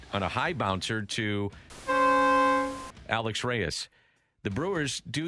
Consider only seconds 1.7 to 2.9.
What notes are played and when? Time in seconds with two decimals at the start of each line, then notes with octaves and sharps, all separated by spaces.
1.88 C#4 C5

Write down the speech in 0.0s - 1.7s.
on a high bouncer to